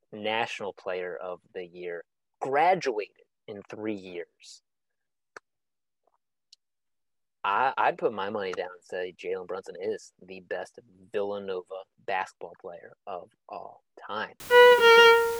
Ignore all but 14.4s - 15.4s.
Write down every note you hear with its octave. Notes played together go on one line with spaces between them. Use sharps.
B4
A#4